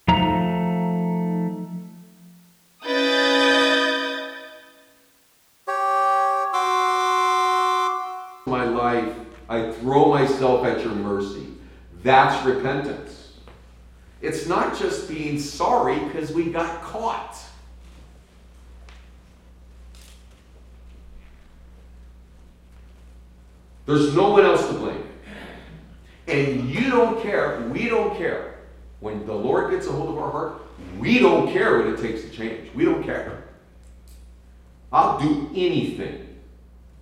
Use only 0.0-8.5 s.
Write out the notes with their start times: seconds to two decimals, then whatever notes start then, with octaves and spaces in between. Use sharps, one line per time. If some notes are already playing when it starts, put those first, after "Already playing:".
0.08 F3 A3 D#4 A#5
2.85 C#4 E4 B4 D#5 D#6 G6 A6
5.68 G4 C#5
6.53 F#4 C6 D6 E6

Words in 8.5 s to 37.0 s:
my life. I throw myself at your mercy. That's repentance. It's not just being sorry because we got caught. There's no one else to blame. And you don't care, we don't care. When the Lord gets a hold of our heart, we don't care what it takes to change. We don't care. I'll do anything,